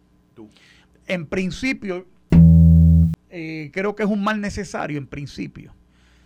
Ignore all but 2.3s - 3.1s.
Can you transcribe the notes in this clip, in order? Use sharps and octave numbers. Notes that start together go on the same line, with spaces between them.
E2